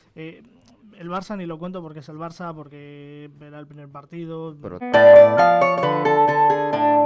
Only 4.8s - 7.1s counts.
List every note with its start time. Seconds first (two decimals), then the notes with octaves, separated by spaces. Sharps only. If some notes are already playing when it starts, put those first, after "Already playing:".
Already playing: B3
4.94 A2 D5
5.16 D5
5.38 F3 F5
5.61 C#5
5.78 C#5
5.83 D3 B4
6.05 A4
6.28 D3 A4
6.50 G#4
6.73 A2 D4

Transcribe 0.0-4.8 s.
eh, el Barça ni lo cuento porque es el Barça, porque era el primer partido, pero